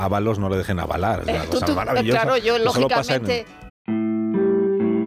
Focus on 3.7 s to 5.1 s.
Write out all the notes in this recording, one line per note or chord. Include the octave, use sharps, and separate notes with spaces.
A2
G3
A2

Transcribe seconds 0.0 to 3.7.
Ábalos no le dejen avalar. Es una Eh, tú- cosa tú- maravillosa. claro, yo lógicamente